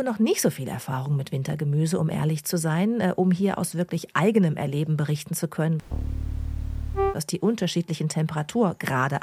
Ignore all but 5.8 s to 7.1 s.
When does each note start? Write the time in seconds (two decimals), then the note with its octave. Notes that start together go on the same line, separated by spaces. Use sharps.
5.91 D1
6.97 G4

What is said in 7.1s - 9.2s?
was die unterschiedlichen Temperaturgrade